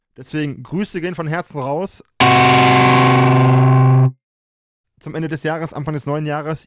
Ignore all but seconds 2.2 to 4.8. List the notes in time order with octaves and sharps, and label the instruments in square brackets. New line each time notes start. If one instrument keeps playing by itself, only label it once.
[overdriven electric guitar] C3 F#4